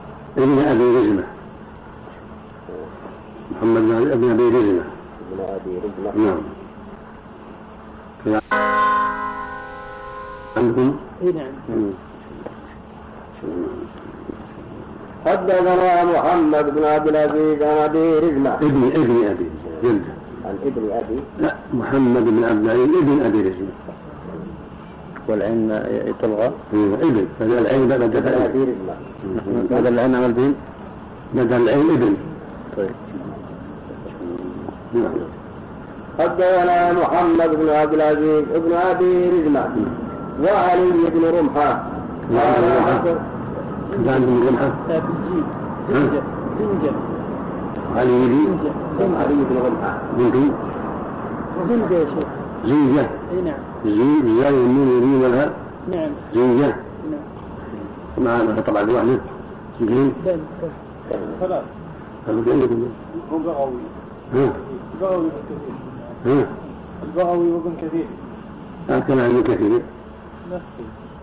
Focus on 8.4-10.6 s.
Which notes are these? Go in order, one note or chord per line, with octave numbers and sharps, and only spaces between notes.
G#3 C4 B4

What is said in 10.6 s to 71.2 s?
عندكم؟ اي نعم. حدثنا محمد بن عبد العزيز عن أبي رزمه ابن ابن أبي جلده عن ابن أبي؟ لا محمد بن عبد العزيز ابن أبي رزمة والعين تلغى؟ إيه، ابن. بدل العين بدل ابن العين ابي رزمه هذا العين عمل بهم بدل العين ابن. طيب. نعم. حدثنا محمد بن عبد العزيز بن أبي رزمه وعلي بن رمحة. قال كذا عندكم رمحة. علي بن علي بن رمحه بنتم زنجة يا شيخ زنجة اي نعم زين زاي النون والميم والهاء نعم زنجة نعم مع طبعا خلاص هذا عندكم هو بغوي ها. بغوي ها. البغوي وابن كثير ها كان عندي كثير. نفسه